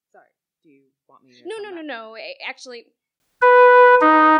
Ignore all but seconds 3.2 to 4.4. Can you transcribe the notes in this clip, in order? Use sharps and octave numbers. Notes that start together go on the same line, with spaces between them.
B4
D#4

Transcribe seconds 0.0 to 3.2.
Sorry. Do you want me? To No, no, no, no. Actually,